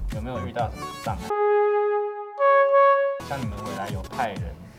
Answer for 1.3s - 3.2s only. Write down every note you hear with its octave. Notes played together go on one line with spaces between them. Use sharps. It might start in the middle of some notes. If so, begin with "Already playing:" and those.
Already playing: G#4
C#5
C#5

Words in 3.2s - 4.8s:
像你们未来有派人？